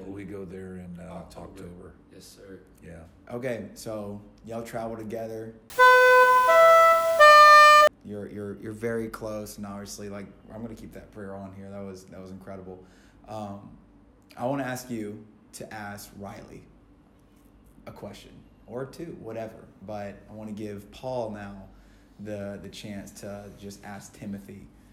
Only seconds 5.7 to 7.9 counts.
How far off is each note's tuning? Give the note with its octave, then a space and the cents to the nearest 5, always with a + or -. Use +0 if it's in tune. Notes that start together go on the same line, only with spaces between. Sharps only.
B4 +35
E5 +0
D5 +35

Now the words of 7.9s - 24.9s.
you're you're you're very close and obviously like I'm gonna keep that prayer on here that was that was incredible um, I want to ask you to ask Riley a question or two, whatever. But I want to give Paul now the the chance to just ask Timothy